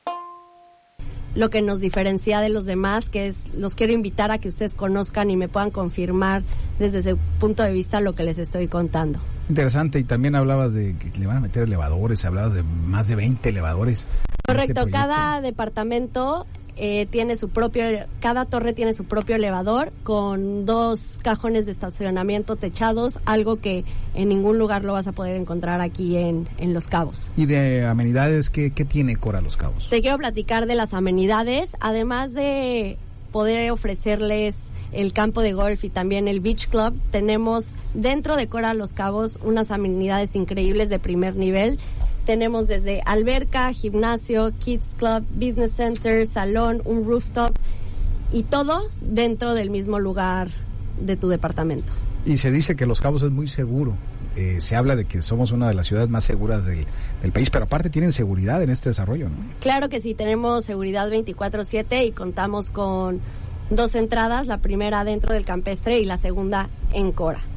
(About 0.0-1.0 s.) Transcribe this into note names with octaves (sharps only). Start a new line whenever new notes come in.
F4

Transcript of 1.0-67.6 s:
lo que nos diferencia de los demás, que es, los quiero invitar a que ustedes conozcan y me puedan confirmar desde ese punto de vista lo que les estoy contando. Interesante, y también hablabas de que le van a meter elevadores, hablabas de más de 20 elevadores. Correcto, este cada departamento eh, tiene su propio, cada torre tiene su propio elevador con dos cajones de estacionamiento techados, algo que en ningún lugar lo vas a poder encontrar aquí en, en Los Cabos. ¿Y de amenidades qué, qué tiene Cora Los Cabos? Te quiero platicar de las amenidades, además de poder ofrecerles el campo de golf y también el beach club. Tenemos dentro de Cora Los Cabos unas amenidades increíbles de primer nivel. Tenemos desde alberca, gimnasio, kids club, business center, salón, un rooftop y todo dentro del mismo lugar de tu departamento. Y se dice que Los Cabos es muy seguro. Eh, se habla de que somos una de las ciudades más seguras del, del, país, pero aparte tienen seguridad en este desarrollo, ¿no? Claro que sí, tenemos seguridad 24/7 y contamos con dos entradas, la primera dentro del campestre y la segunda en Cora.